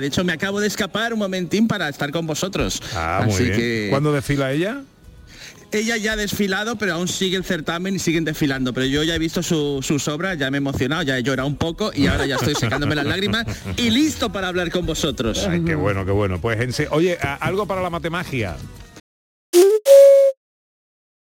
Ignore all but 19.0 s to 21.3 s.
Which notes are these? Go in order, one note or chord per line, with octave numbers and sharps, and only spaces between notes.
F4
G4
A4
C#5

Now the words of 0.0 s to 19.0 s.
De hecho, me acabo de escapar un momentín para estar con vosotros. Ah, muy Así bien. que ¿Cuándo desfila ella? Ella ya ha desfilado, pero aún sigue el certamen y siguen desfilando. Pero yo ya he visto su- sus obras, ya me he emocionado, ya he llorado un poco y ahora ya estoy secándome las lágrimas y listo para hablar con vosotros. Ay, qué bueno, qué bueno. Pues en se- oye, algo para la matemagia.